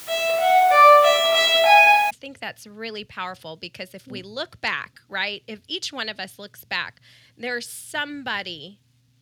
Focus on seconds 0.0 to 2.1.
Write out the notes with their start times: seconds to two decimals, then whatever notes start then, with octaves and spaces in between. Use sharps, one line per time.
0.08 E5
0.40 F#5
0.70 D5
1.03 E5
1.34 E5
1.66 G#5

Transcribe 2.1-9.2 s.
think that's really powerful because if we mm. look back, right, if each one of us looks back, there's somebody